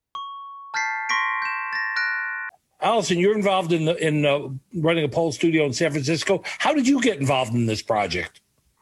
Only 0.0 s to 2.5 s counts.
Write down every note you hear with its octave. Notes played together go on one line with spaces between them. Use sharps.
C#6
A5 F6 G6 A6 B6 C7
C6 C#6 A#6 B6 D7
G6 E7
A6 A#6
F6 F#6 A#6 D7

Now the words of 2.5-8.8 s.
Allison, you're involved in the, in uh, running a pole studio in San Francisco. How did you get involved in this project?